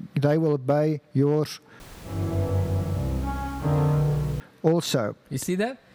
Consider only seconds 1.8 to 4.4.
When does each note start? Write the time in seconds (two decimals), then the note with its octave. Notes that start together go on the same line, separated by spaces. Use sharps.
2.04 G1 F#2 E3
2.94 C2
3.24 C#4
3.62 F2 D3 D#3
3.91 B1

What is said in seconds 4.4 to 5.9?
also. You see that?